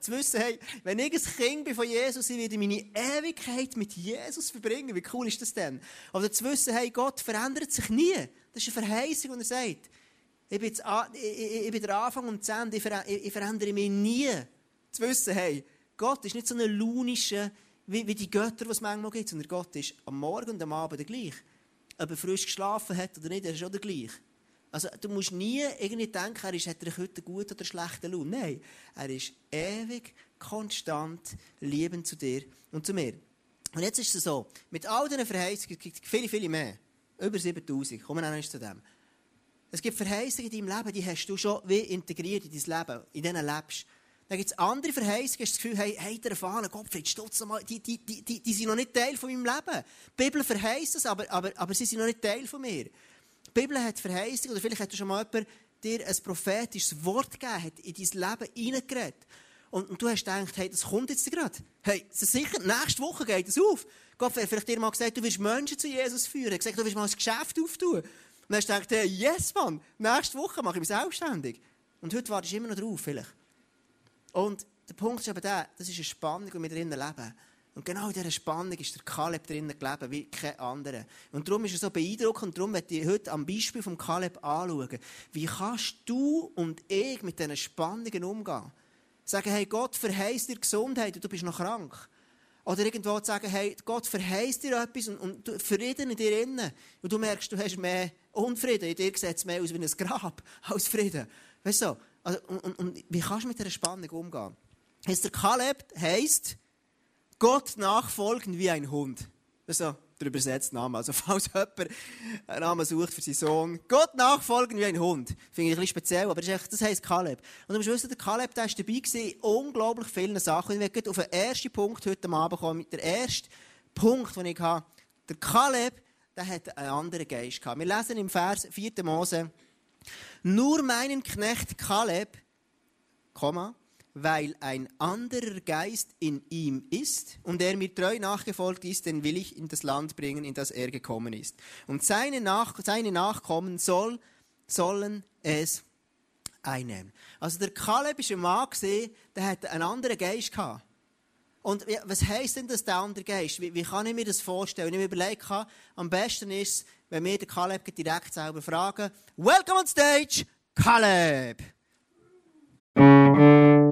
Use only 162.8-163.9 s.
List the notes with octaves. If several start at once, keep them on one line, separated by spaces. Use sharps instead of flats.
C#3
D3